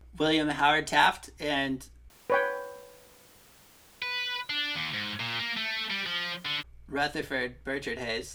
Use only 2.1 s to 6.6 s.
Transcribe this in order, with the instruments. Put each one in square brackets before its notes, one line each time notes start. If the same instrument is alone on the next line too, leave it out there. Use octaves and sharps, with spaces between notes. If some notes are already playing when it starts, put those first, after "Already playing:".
[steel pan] B4 C#5 G5
[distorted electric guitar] B4
D4
D#2
G#2
A#2
A#3
A3
G3
F3
D3